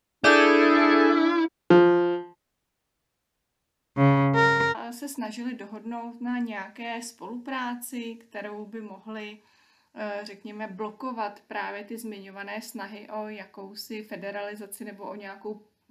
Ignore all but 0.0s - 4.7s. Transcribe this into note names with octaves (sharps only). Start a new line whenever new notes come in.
D4 E4 G#4 A4 D5 D6 G6
F3
C#3
A#4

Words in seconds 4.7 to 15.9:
se snažili dohodnout na nějaké spolupráci, kterou by mohli řekněme, blokovat právě ty zmiňované snahy o jakousi federalizaci nebo o, nějakou,